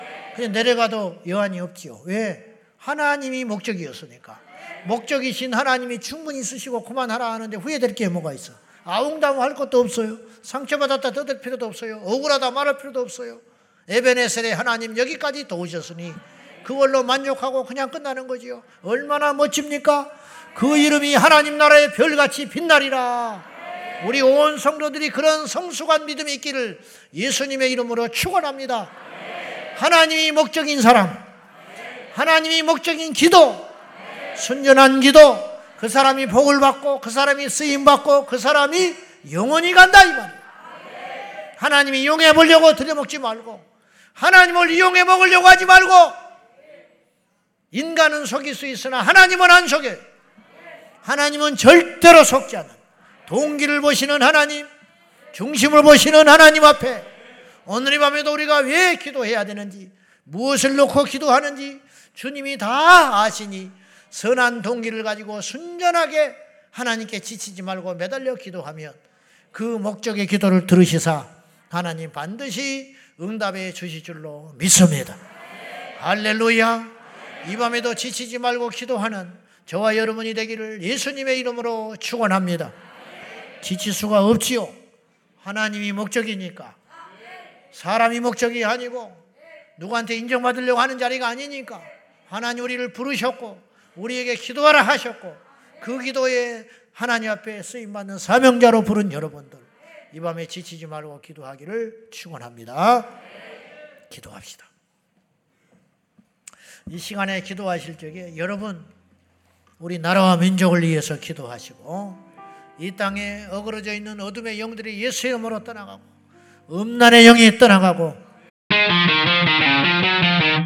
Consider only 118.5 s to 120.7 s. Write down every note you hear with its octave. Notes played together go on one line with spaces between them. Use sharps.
G#3
F3
D#3
F3
D#3
D#3
C#3
F3
F#3
F3
D#3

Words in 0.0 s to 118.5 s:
그냥 내려가도 여한이 없지요. 왜? 하나님이 목적이었으니까. 목적이신 하나님이 충분히 쓰시고 그만하라 하는데 후회될 게 뭐가 있어? 아웅다웅할 것도 없어요. 상처받았다 떠들 필요도 없어요. 억울하다 말할 필요도 없어요. 에베네셀의 하나님 여기까지 도우셨으니 그걸로 만족하고 그냥 끝나는 거지요. 얼마나 멋집니까? 그 이름이 하나님 나라의 별같이 빛나리라. 우리 온 성도들이 그런 성숙한 믿음이 있기를 예수님의 이름으로 축원합니다. 하나님이 목적인 사람, 하나님이 목적인 기도, 순전한 기도, 그 사람이 복을 받고 그 사람이 쓰임 받고 그 사람이 영원히 간다 이 말이에요. 하나님이 이용해 보려고 들여먹지 말고 하나님을 이용해 먹으려고 하지 말고 인간은 속일 수 있으나 하나님은 안 속여요. 하나님은 절대로 속지 않아요. 동기를 보시는 하나님, 중심을 보시는 하나님 앞에 오늘 이 밤에도 우리가 왜 기도해야 되는지, 무엇을 놓고 기도하는지 주님이 다 아시니 선한 동기를 가지고 순전하게 하나님께 지치지 말고 매달려 기도하면 그 목적의 기도를 들으시사 하나님 반드시 응답해 주실 줄로 믿습니다. 할렐루야. 이 밤에도 지치지 말고 기도하는 저와 여러분이 되기를 예수님의 이름으로 축원합니다. 지칠 수가 없지요. 하나님이 목적이니까. 사람이 목적이 아니고 누구한테 인정받으려고 하는 자리가 아니니까 하나님 우리를 부르셨고 우리에게 기도하라 하셨고 그 기도에 하나님 앞에 쓰임 받는 사명자로 부른 여러분들 이 밤에 지치지 말고 기도하기를 축원합니다. 기도합시다. 이 시간에 기도하실 적에 여러분 우리 나라와 민족을 위해서 기도하시고 이 땅에 어그러져 있는 어둠의 영들이 예수의 이름으로 떠나가고 음란의 영이 떠나가고